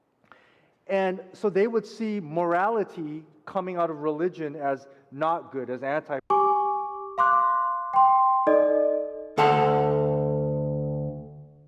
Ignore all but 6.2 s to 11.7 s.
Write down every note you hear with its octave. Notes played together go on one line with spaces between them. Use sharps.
G4 G#5 C#6 D6
F5 C6 D6 F#6
G5 C6
D#4 A4 D5 D#5
D2 A4 F#5 A5 C6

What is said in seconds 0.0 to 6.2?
And so they would see morality coming out of religion as not good, as anti